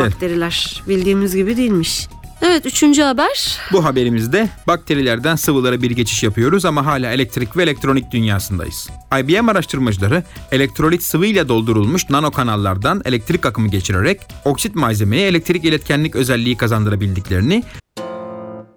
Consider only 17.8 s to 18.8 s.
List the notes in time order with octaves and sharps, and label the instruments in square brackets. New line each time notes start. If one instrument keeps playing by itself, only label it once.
[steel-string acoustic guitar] F#2 A2 F3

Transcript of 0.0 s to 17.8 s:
bak bakteriler. Bildiğimiz gibi değilmiş. Evet üçüncü haber. Bu haberimizde bakterilerden sıvılara bir geçiş yapıyoruz ama hala elektrik ve elektronik dünyasındayız. IBM araştırmacıları elektrolit sıvıyla doldurulmuş nano kanallardan elektrik akımı geçirerek oksit malzemeye elektrik iletkenlik özelliği kazandırabildiklerini